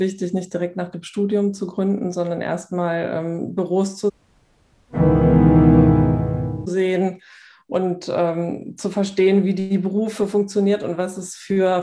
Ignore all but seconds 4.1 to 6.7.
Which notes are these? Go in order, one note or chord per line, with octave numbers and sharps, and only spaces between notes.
C#2 G#2 B2 D#3 E3 B3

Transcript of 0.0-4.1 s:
wichtig, nicht direkt nach dem Studium zu gründen, sondern erstmal ähm, Büros zu